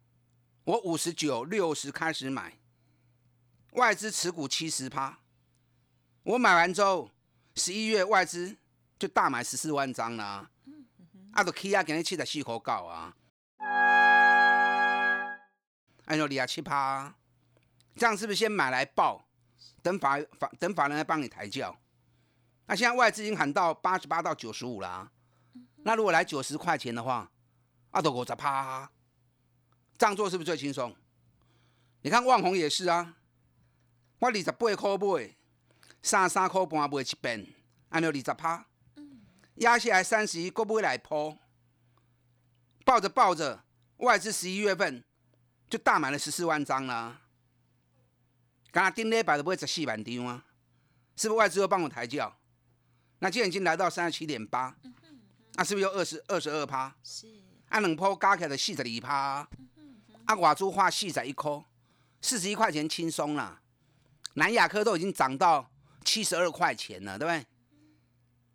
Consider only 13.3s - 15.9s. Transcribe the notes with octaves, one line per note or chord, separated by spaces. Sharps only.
G3 B3 G#5